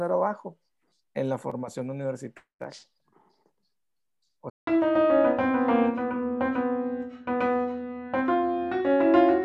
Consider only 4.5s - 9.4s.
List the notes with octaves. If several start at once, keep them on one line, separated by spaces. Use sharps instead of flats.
E4
D#4
D#4
C#4
B3
C4
B3
A#3
B3
B3
C4
B3
B3
B3
C4
F4
F#4
C#4
E4
F4
F#4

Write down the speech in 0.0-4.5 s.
mero abajo? En la formación universitaria. O